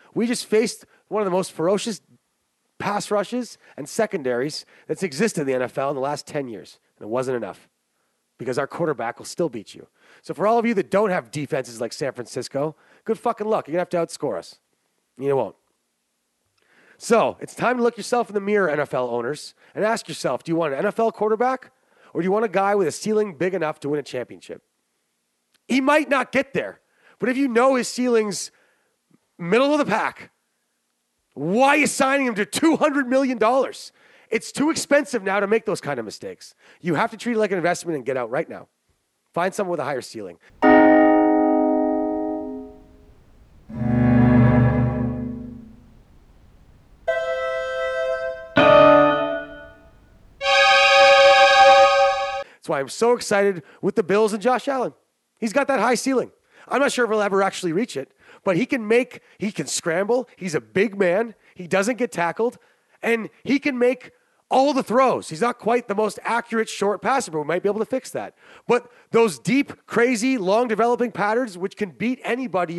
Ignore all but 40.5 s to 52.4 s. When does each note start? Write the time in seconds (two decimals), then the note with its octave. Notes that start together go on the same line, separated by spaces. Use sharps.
40.62 C4 D#4 G#4 D#5 F#5 A#5
43.73 D2 B2
47.08 C5 E5
48.57 D3 D4 D#5 E5
50.40 C#5 G5 D#6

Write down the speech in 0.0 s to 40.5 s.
We just faced one of the most ferocious pass rushes and secondaries that's existed in the NFL in the last 10 years. And it wasn't enough because our quarterback will still beat you. So for all of you that don't have defenses like San Francisco, good fucking luck. You're going to have to outscore us. You won't. So it's time to look yourself in the mirror, NFL owners, and ask yourself do you want an NFL quarterback or do you want a guy with a ceiling big enough to win a championship? He might not get there, but if you know his ceiling's middle of the pack, why you signing him to $200 million? It's too expensive now to make those kind of mistakes. You have to treat it like an investment and get out right now. Find someone with a higher ceiling.